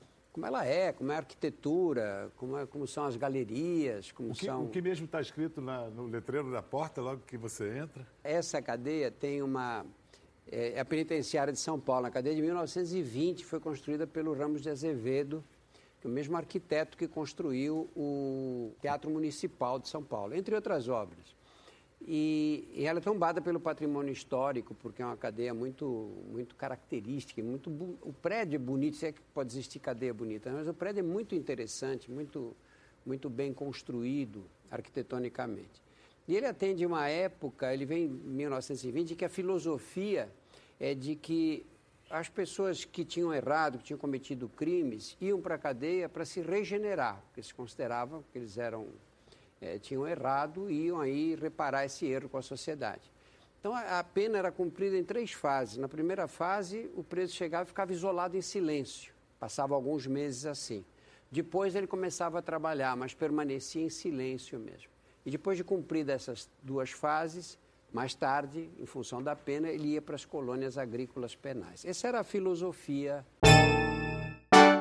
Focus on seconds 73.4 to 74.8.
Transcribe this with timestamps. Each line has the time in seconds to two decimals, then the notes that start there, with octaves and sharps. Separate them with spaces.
73.43 A#1 D#3 A4 A6 D#7 E7
74.52 G3 D4 F#4 A4 D5 F#5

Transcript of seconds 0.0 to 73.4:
Como ela é, como é a arquitetura, como, é, como são as galerias, como o que, são... O que mesmo está escrito na, no letreiro da porta logo que você entra? Essa cadeia tem uma... É, é a penitenciária de São Paulo. A cadeia de 1920 foi construída pelo Ramos de Azevedo, que é o mesmo arquiteto que construiu o Teatro Municipal de São Paulo, entre outras obras. E, e, ela é tombada pelo patrimônio histórico, porque é uma cadeia muito, muito característica, muito o prédio é bonito, se é que pode existir cadeia bonita, mas o prédio é muito interessante, muito, muito bem construído arquitetonicamente. E ele atende uma época, ele vem em 1920, que a filosofia é de que as pessoas que tinham errado, que tinham cometido crimes, iam para a cadeia para se regenerar, porque se consideravam que eles eram é, tinham errado e iam aí reparar esse erro com a sociedade. Então a, pena era cumprida em três fases. Na primeira fase, o preso chegava e ficava isolado em silêncio. Passava alguns meses assim. Depois ele começava a trabalhar, mas permanecia em silêncio mesmo. E depois de cumprir essas duas fases, mais tarde, em função da pena, ele ia para as colônias agrícolas penais. Essa era a filosofia